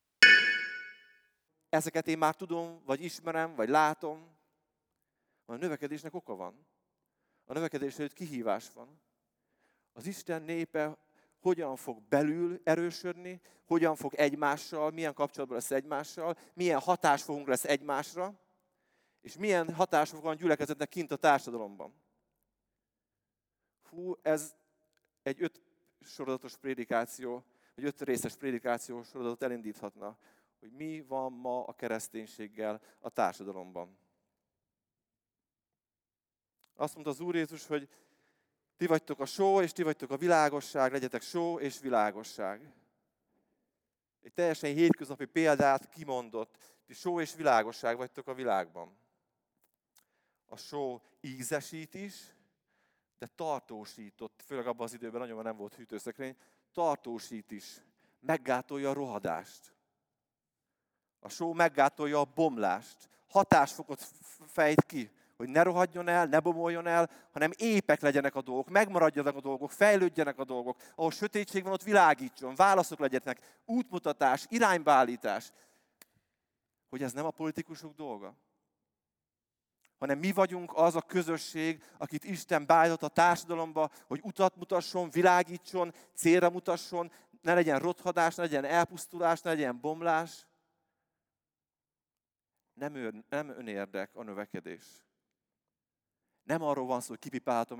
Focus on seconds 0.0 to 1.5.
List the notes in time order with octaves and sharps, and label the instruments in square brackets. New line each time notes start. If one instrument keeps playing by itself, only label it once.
[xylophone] F#6 G#6 A6 C#7 D#7 F#7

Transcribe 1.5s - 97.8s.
ezeket én már tudom, vagy ismerem, vagy látom. A növekedésnek oka van. A növekedésről kihívás van. Az Isten népe hogyan fog belül erősödni, hogyan fog egymással, milyen kapcsolatban lesz egymással, milyen hatásfogunk lesz egymásra, és milyen hatásfog van gyülekezetnek kint a társadalomban. Hú, ez egy öt sorozatos prédikáció, vagy öt részes prédikáció sorozatot elindíthatna, hogy mi van ma a kereszténységgel a társadalomban. Azt mondta az Úr Jézus, hogy ti vagytok a só, és ti vagytok a világosság, legyetek só és világosság. Egy teljesen hétköznapi példát kimondott, ti só és világosság vagytok a világban. A só ízesít is, de tartósított, főleg abban az időben nagyon nem volt hűtőszekrény, tartósít is, meggátolja a rohadást. A só meggátolja a bomlást, hatásfokot fejt ki, hogy ne rohadjon el, ne bomoljon el, hanem épek legyenek a dolgok, megmaradjanak a dolgok, fejlődjenek a dolgok, ahol sötétség van, ott világítson, válaszok legyenek, útmutatás, iránybeállítás. Hogy ez nem a politikusok dolga? hanem mi vagyunk az a közösség, akit Isten beállított a társadalomba, hogy utat mutasson, világítson, célra mutasson, ne legyen rothadás, ne legyen elpusztulás, ne legyen bomlás. Nem, ön, nem önérdek a növekedés. Nem arról van szó, hogy kipipálhatom